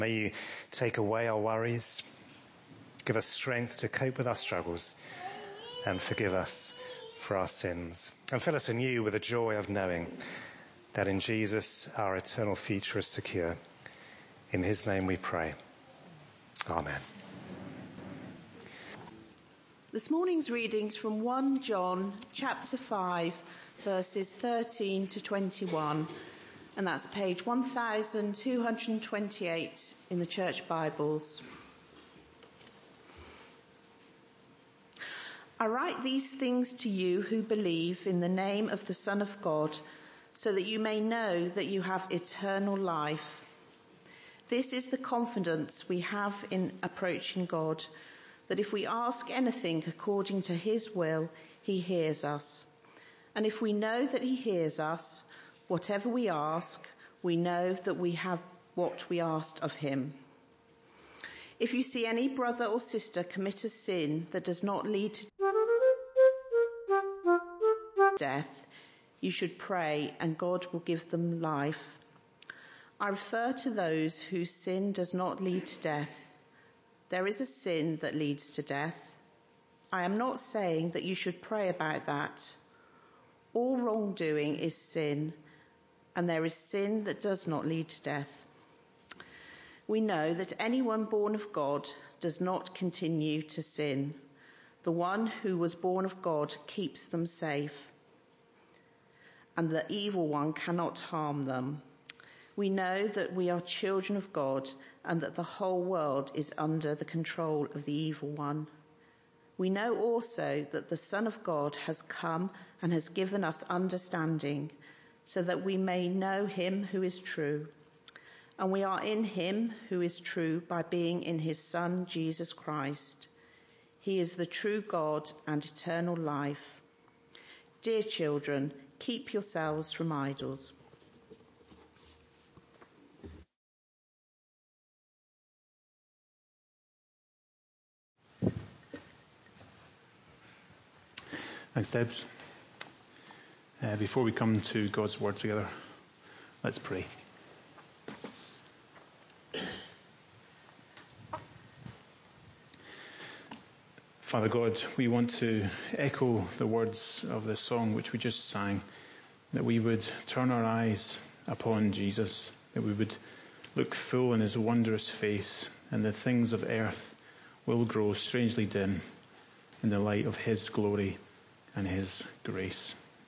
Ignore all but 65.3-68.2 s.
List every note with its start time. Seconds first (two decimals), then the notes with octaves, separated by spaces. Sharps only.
65.40 G4
65.53 A4
65.67 A#4
65.80 C5
66.16 C5
66.52 A#4
66.88 G4
67.24 F4
67.61 A4
67.97 G4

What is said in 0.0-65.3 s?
May you take away our worries, give us strength to cope with our struggles and forgive us for our sins and fill us anew with the joy of knowing that in Jesus our eternal future is secure. In his name we pray. Amen. This morning's readings from 1 John chapter 5 verses 13 to 21, and that's page 1228 in the Church Bibles. I write these things to you who believe in the name of the Son of God, so that you may know that you have eternal life. This is the confidence we have in approaching God, that if we ask anything according to His will, He hears us. And if we know that he hears us, whatever we ask, we know that we have what we asked of him. If you see any brother or sister commit a sin that does not lead to